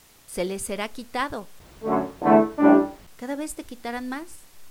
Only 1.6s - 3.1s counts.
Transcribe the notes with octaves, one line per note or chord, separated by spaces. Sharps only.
F#2 D3 A3
E2 D3 A3 E4
A1 A2 G3 D4